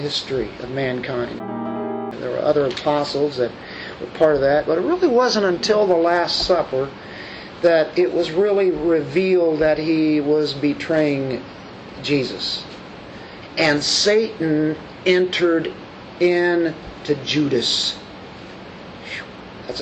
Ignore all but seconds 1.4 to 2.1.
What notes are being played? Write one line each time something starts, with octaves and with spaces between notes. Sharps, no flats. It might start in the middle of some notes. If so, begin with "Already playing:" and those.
Already playing: A#2 G3 E4 G4 G#4
D#4
E4
G#4
G4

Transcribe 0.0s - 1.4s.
history of mankind.